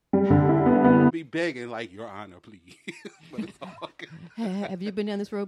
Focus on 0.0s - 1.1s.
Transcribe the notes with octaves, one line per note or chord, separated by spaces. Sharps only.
G3
D3
E4
B3
B3